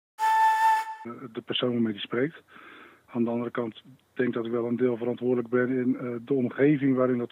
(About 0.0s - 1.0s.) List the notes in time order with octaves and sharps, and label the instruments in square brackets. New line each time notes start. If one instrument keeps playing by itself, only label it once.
[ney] A5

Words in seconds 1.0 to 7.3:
de persoon waarmee die spreekt. Aan de andere kant denk ik dat ik wel een deel verantwoordelijk ben in eh, de omgeving waarin dat